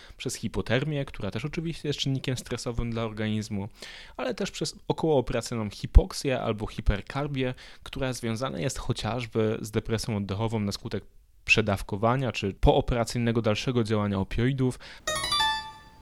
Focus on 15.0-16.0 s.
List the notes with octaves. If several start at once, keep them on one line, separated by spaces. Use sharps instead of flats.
D#5
C#6
B5
D6
A5